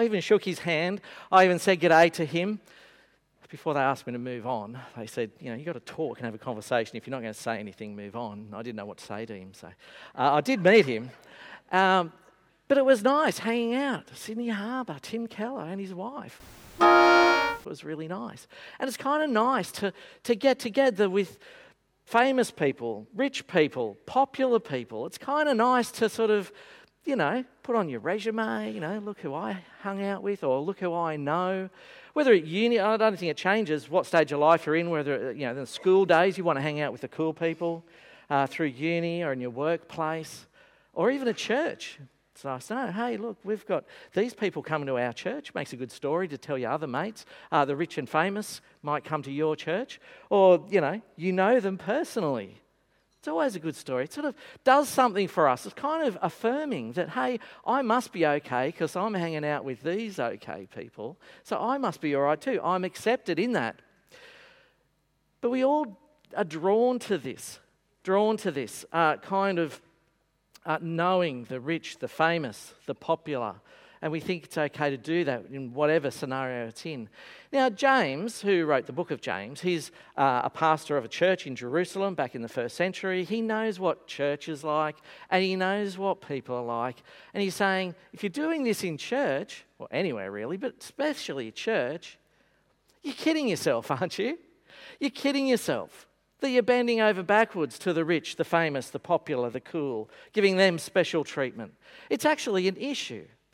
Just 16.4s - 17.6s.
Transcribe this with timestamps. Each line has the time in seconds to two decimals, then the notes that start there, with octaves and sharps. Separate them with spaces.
16.81 C#4 D4 F4 A#4 D#5 G#5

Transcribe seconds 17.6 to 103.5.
It was really nice. And it's kind of nice to, to get together with famous people, rich people, popular people. It's kind of nice to sort of, you know, put on your resume, you know, look who I hung out with or look who I know. Whether at uni, I don't think it changes what stage of life you're in, whether, you know, in the school days you want to hang out with the cool people, uh, through uni or in your workplace, or even a church. So I say, hey, look, we've got these people coming to our church. Makes a good story to tell your other mates. Uh, the rich and famous might come to your church, or, you know, you know them personally. It's always a good story. It sort of does something for us. It's kind of affirming that, hey, I must be okay because I'm hanging out with these okay people. So I must be all right too. I'm accepted in that. But we all are drawn to this, drawn to this uh, kind of uh, knowing the rich, the famous, the popular. And we think it's okay to do that in whatever scenario it's in. Now, James, who wrote the book of James, he's uh, a pastor of a church in Jerusalem back in the first century. He knows what church is like and he knows what people are like. And he's saying, if you're doing this in church, or anywhere really, but especially church, you're kidding yourself, aren't you? You're kidding yourself that you're bending over backwards to the rich, the famous, the popular, the cool, giving them special treatment. It's actually an issue.